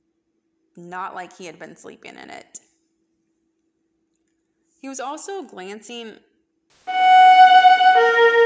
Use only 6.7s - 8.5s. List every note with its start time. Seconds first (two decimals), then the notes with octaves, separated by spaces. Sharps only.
6.91 F#5
7.97 A#4